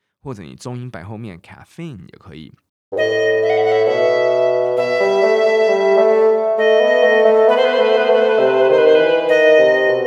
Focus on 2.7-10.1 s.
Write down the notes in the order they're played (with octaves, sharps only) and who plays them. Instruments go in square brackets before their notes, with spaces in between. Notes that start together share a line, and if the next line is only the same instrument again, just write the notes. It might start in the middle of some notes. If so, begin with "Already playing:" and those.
[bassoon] G2
[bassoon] A2 [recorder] D#5
[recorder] E5
F#5
E5
F#5
E5
[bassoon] B2 [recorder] E5
[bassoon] B2 [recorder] E5
[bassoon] G3
A3
A3
G3
A3
[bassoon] A3 [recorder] D#5
[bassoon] B3
A3
A3
[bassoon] B3 [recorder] B4
[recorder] C5
[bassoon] B3 [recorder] B4
[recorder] C5
[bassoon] A3 [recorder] B4
[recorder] C5
[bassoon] B3 [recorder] B4
[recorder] C5
[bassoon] A3 [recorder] B4
[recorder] C5
B4
[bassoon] C3 [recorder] C5
[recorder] B4
C5
B4
[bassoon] D#3 [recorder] C5
[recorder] B4
C5
[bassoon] E3 [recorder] B4
[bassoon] D#3 [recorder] D#5
[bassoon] C3
B2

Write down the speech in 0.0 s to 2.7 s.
或者你中音摆后面 caffeine 也可以